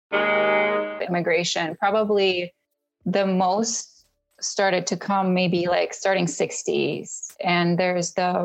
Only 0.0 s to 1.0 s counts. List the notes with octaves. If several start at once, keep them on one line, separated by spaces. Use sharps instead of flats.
D#2 G#3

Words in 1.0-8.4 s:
immigration. Probably the most started to come maybe like starting 60s. And there's the